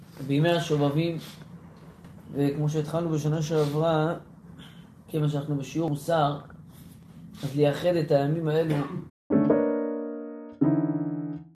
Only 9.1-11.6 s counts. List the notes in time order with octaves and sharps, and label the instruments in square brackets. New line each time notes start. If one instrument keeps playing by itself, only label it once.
[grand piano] D3 D#3 A3 C#4 D4
A#3 D4 A#4 B4 C#5 D#5
D3 E3 C#4 D#4 E4